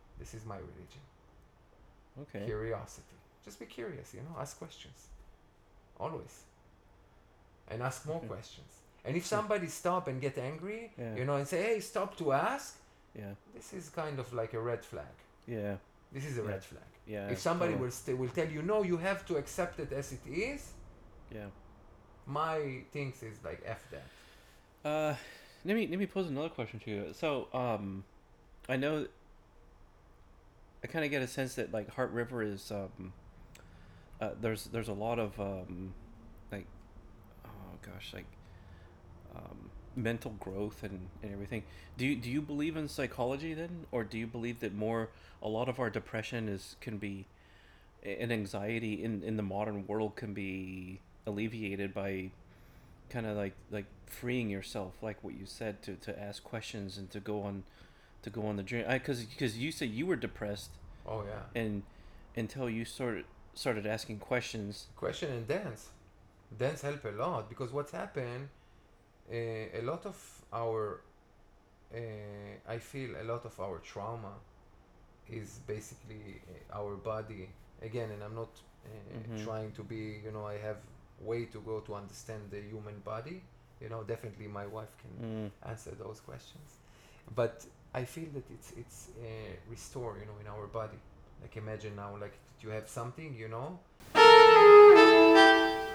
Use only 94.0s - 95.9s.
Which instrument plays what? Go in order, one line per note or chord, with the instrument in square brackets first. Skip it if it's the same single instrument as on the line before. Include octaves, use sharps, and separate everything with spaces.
[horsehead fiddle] A4 [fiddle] A#4
[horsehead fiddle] G#4
[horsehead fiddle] E4 [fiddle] A4
[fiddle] G4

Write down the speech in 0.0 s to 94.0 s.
This is my religion. Okay. Curiosity. Just be curious, you know, ask questions. Always. And ask more questions. And if somebody stop and get angry, Yeah. you know, and say, hey, stop to ask, Yeah. this is kind of like a red flag. Yeah. This is a Yeah. red flag. Yeah. if somebody totally. will, st- will tell you, no, you have to accept it as it is, Yeah. my things is like F that. Uh, let me let me pose another question to you. So, um, I know. I kind of get a sense that like Heart River is um, uh, there's there's a lot of um, like, oh gosh, like, um, mental growth and, and everything. Do you do you believe in psychology then, or do you believe that more a lot of our depression is can be, and anxiety in in the modern world can be alleviated by kind of like like freeing yourself like what you said to to ask questions and to go on to go on the journey because because you said you were depressed Oh yeah. and until you started started asking questions Question and dance. Dance help a lot because what's happened, a lot of our, uh, I feel a lot of our trauma is basically uh, our body again, and I'm not uh, Mhm. trying to be, you know, I have way to go to understand the human body. You know, definitely my wife can mm, answer those questions. But I feel that it's it's uh, restore, you know, in our body. Like imagine now, like you have something, you know,